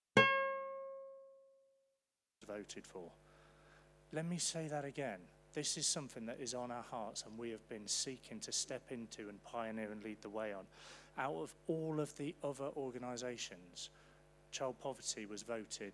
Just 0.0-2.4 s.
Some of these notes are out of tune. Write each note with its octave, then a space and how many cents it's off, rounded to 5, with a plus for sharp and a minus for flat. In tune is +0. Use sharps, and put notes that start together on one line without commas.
C#5 -40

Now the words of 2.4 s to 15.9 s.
voted for. Let me say that again. This is something that is on our hearts and we have been seeking to step into and pioneer and lead the way on. Out of all of the other organisations, child poverty was voted